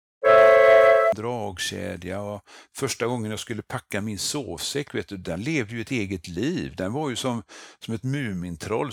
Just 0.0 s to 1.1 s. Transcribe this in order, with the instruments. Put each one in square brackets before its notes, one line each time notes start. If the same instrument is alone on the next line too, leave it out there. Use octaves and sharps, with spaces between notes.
[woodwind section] A4 C5 C#5 E5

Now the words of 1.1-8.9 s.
dragkedja. Och första gången jag skulle packa min sovsäck, vet du, den levde ju ett eget liv. Den var ju som, som ett Mumintroll